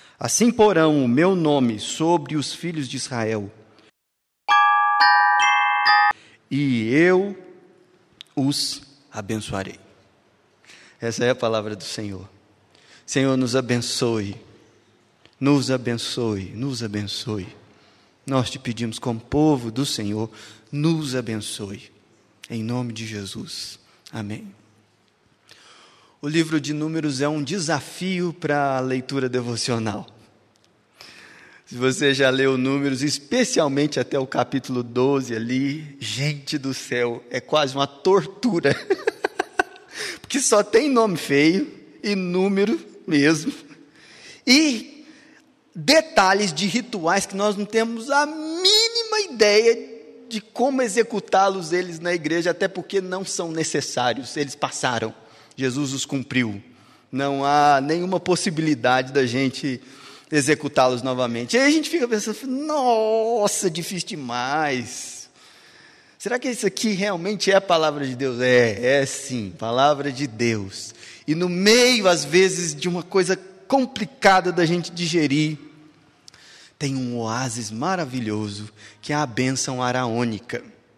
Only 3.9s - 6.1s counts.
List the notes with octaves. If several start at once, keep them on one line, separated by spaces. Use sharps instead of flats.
G#5 A#5 D6 G#6
G#5 B5 G6 A6 A#6
C#6 C7 E7 G7
G#5 D#6 A6 A#6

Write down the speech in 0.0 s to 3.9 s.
Assim porão o meu nome sobre os filhos de Israel,